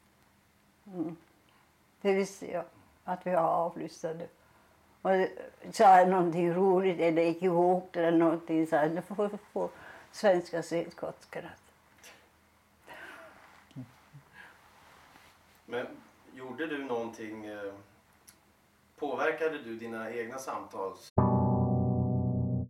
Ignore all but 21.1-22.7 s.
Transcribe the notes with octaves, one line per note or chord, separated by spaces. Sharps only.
F1 F#2 B2 G3